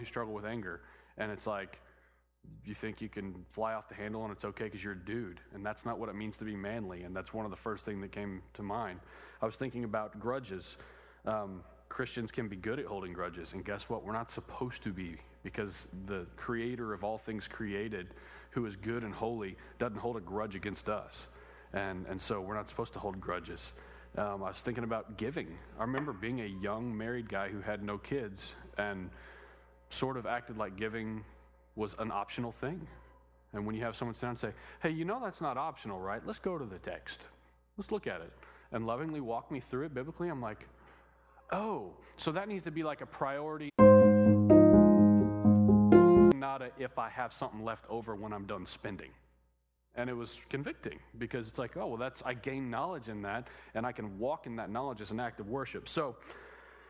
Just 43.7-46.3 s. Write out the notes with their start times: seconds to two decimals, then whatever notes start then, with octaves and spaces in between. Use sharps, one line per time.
43.79 G#2 C5
44.02 G#2
44.26 G#2
44.50 F3 D#4
44.73 G#3
44.97 G#2
45.21 G#3
45.45 G#2
45.68 G#3
45.92 F3 F4
46.16 G#3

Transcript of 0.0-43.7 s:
who struggle with anger and it's like you think you can fly off the handle and it's okay because you're a dude. And that's not what it means to be manly and that's one of the first things that came to mind. I was thinking about grudges. Um, christians can be good at holding grudges and guess what? We're not supposed to be because the creator of all things created who is good and holy doesn't hold a grudge against us. And, and so we're not supposed to hold grudges. Um, i was thinking about giving. I remember being a young married guy who had no kids and sort of acted like giving was an optional thing. And when you have someone sit down and say, hey, you know that's not optional, right? Let's go to the text. Let's look at it. And lovingly walk me through it biblically, I'm like, oh, so that needs to be like a priority,